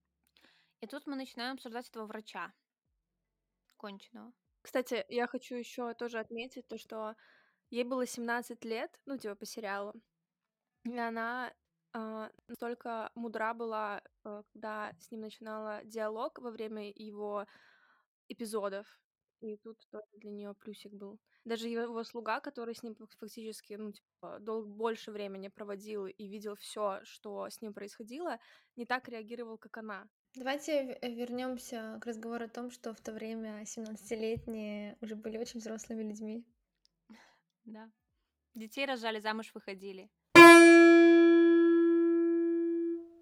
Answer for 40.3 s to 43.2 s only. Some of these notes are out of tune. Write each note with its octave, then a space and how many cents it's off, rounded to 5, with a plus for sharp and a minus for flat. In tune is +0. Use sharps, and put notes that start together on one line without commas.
E4 +40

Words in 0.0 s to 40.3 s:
И тут мы начинаем обсуждать этого врача конченого. Кстати, я хочу еще тоже отметить то, что ей было 17 лет, ну, типа, по сериалу. И она а, настолько мудра была, а, когда с ним начинала диалог во время его эпизодов. И тут тоже для нее плюсик был. Даже его, слуга, который с ним фак- фактически, ну, типа, дол- больше времени проводил и видел все, что с ним происходило, не так реагировал, как она. Давайте вернемся к разговору о том, что в то время 17-летние уже были очень взрослыми людьми. Да. Детей рожали, замуж выходили.